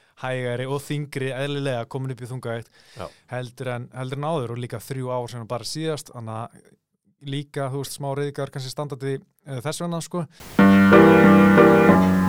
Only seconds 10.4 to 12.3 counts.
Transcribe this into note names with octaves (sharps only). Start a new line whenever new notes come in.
G2
E3 G3 A#3
G2
E3 G3 A#3
F#2